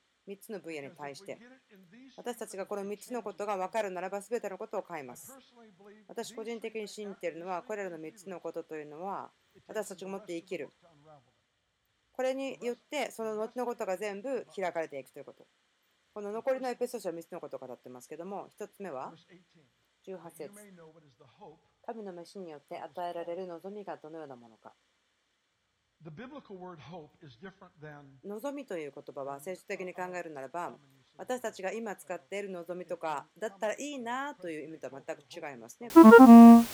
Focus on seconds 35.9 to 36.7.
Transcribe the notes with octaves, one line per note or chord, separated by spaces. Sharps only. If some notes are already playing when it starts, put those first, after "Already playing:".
E4
A3
A#4
C4
A#3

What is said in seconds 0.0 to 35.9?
3つの分野に対して。私たちがこの3つのことが分かるならば全てのことを変えます。私個人的に信じているのはこれらの3つのことというのは 私たちが持って生きる。これによってその後のことが全部開かれていくということ。この残りのエピソードは3つのことを語ってますけども1つ目は 18節。神の飯によって与えられる望みがどのようなものか望みという言葉は聖書的に考えるならば私たちが今使っている望みとかだったらいいなという意味とは全く違いますね。